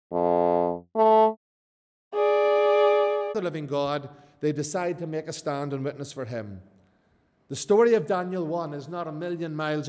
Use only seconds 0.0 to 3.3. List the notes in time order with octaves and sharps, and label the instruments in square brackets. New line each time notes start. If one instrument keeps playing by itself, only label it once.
[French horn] F2
A3
[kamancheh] G#4 D5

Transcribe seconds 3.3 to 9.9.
the living God. They decide to make a stand and witness for him. The story of Daniel 1 is not a million miles